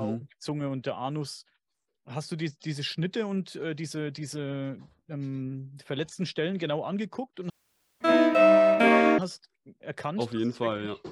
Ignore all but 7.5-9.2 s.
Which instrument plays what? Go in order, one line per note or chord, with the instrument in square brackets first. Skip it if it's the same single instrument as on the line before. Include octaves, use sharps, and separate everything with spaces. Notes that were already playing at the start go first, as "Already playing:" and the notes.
[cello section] B3 D#4 [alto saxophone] E4
[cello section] G3 D#4 [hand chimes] C5 [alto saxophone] E5
[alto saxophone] A#3 [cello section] C#4 D#4 [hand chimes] G4 D#5